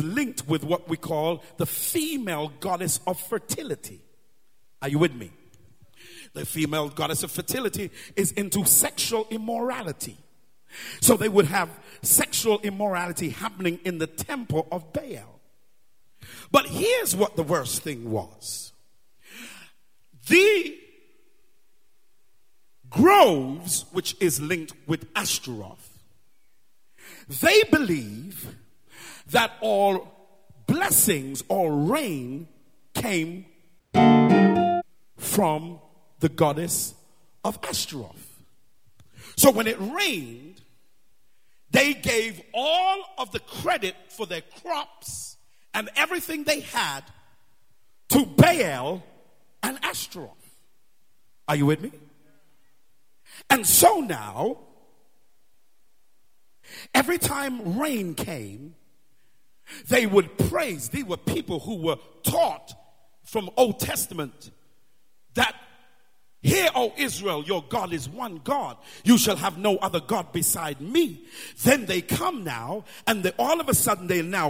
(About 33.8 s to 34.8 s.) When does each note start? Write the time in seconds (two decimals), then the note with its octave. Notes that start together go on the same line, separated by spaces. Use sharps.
33.94 D3 A#3 F#4 D#5 F#5 A5
34.29 C#3 G3 D#4 F4 A4
34.55 F4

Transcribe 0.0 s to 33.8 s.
linked with what we call the female goddess of fertility. Are you with me? The female goddess of fertility is into sexual immorality. So they would have sexual immorality happening in the temple of Baal. But here's what the worst thing was the groves, which is linked with Ashtaroth, they believe that all blessings all rain came